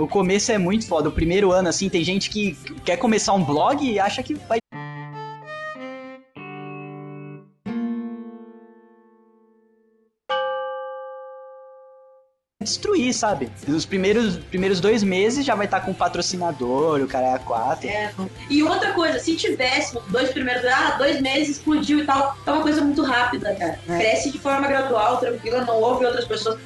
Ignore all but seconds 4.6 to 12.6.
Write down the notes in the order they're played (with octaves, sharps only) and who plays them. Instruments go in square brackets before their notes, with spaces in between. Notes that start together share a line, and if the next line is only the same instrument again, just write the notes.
[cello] D3
A4
D#5
C4
[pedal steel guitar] D3 G3 F#4
[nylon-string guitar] A3 A#3 F4
[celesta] C5 G#5 D6 G6 F#7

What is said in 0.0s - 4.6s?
O começo é muito foda. O primeiro ano, assim, tem gente que quer começar um blog e acha que vai